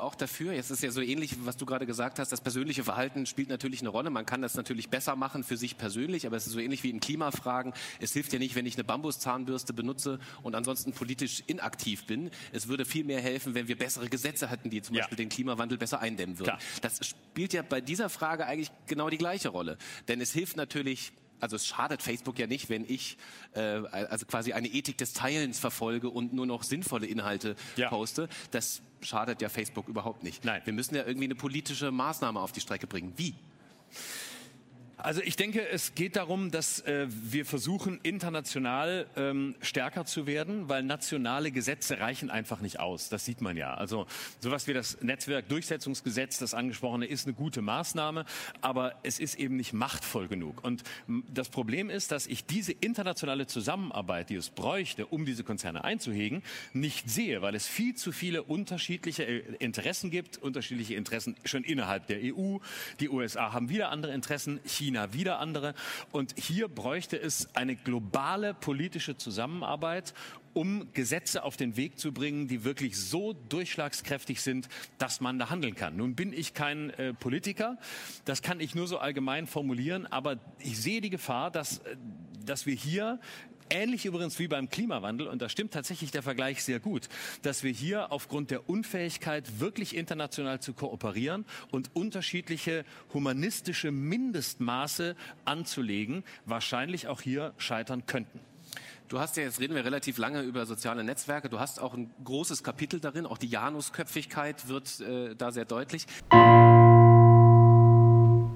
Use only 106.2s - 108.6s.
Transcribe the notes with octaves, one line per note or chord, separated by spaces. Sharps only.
A#2 F4 B5